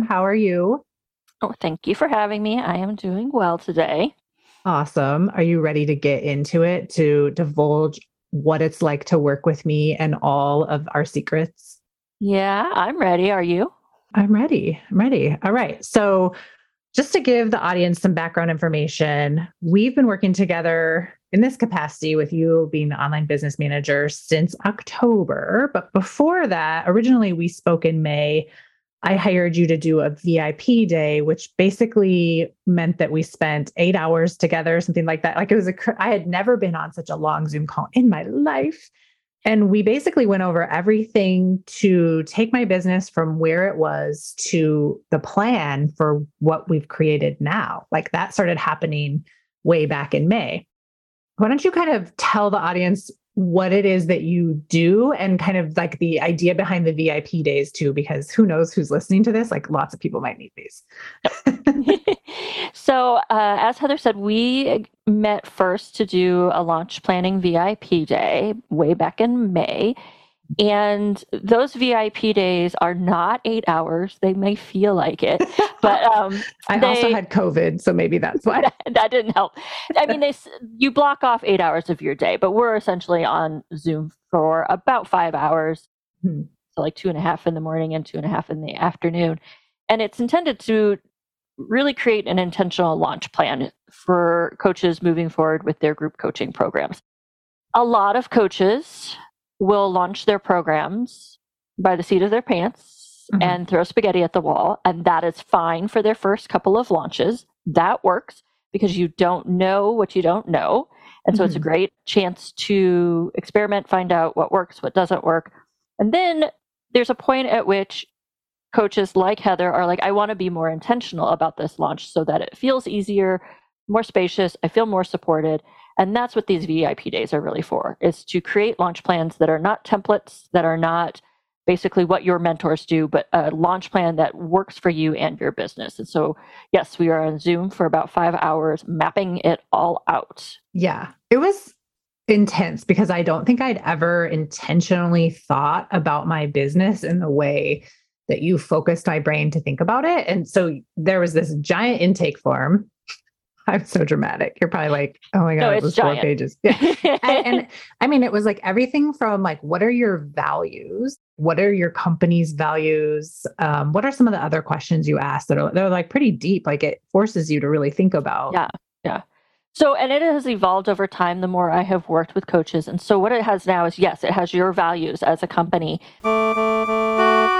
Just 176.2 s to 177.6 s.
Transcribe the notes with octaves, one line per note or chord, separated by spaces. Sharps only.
A3 D6
A3
A3
F#4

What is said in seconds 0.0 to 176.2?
How are you? Oh, thank you for having me. I am doing well today. Awesome. Are you ready to get into it to divulge what it's like to work with me and all of our secrets? Yeah, I'm ready. Are you? I'm ready. I'm ready. All right. So, just to give the audience some background information, we've been working together in this capacity with you being the online business manager since October. But before that, originally we spoke in May. I hired you to do a VIP day, which basically meant that we spent eight hours together, something like that. Like it was a, I had never been on such a long Zoom call in my life. And we basically went over everything to take my business from where it was to the plan for what we've created now. Like that started happening way back in May. Why don't you kind of tell the audience what it is that you do and kind of like the idea behind the VIP days too, because who knows who's listening to this? Like lots of people might need these. so, uh, as Heather said, we met first to do a launch planning VIP day way back in May. And those VIP days are not eight hours. They may feel like it, but um, I they, also had COVID, so maybe that's why that, that, didn't help. I mean, they you block off eight hours of your day, but we're essentially on Zoom for about five hours, hmm. so like two and a half in the morning and two and a half in the afternoon, and it's intended to really create an intentional launch plan for coaches moving forward with their group coaching programs. A lot of coaches will launch their programs by the seat of their pants mm-hmm. and throw spaghetti at the wall. And that is fine for their first couple of launches. That works because you don't know what you don't know. And so mm-hmm. it's a mm-hmm. great chance to experiment, find out what works, what doesn't work. And then there's a point at which coaches like Heather are like, I want to be more intentional about this launch so that it feels easier, more spacious, I feel more supported. And that's what these VIP days are really for, is to create launch plans that are not templates, that are not basically what your mentors do, but a launch plan that works for you and your business. And so, yes, we are on Zoom for about five hours, mapping it all out. Yeah, it was intense because I don't think I'd ever intentionally thought about my business in the way that you focused my brain to think about it. And so there was this giant intake form I'm so dramatic. You're probably like, oh my God, no, it was giant. four pages. Yeah. and, and, I mean, it was like everything from like, what are your values? What are your company's values? Um, what are some of the other questions you ask that are they're like pretty deep? Like it forces you to really think about. Yeah. Yeah. So, and it has evolved over time the more I have worked with coaches. And so, what it has now is yes, it has your values as a company